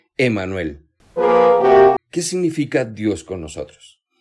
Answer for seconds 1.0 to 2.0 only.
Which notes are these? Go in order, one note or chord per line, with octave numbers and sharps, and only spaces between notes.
F3 A#3 G#4 A#4 B4
C3 A#3 F#4 G4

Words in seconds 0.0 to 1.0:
Emanuel.